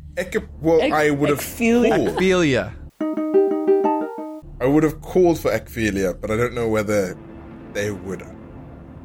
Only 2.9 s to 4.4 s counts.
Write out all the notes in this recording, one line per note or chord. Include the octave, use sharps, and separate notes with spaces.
D#4
D#4
G4
D#4
G4
D#4 A5
A#4
D#4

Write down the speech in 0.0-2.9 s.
Eke- well, Ek- I would have Ekphilia.